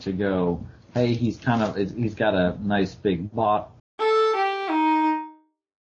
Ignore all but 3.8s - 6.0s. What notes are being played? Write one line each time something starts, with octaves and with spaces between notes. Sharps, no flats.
A4
G4
D#4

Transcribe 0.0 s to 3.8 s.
to go, hey, he's kind of, he's got a nice big bot,